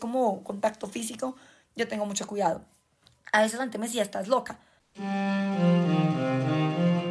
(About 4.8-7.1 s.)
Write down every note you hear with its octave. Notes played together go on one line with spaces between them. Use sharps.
G3
F3
D#3
C3
D#3
F3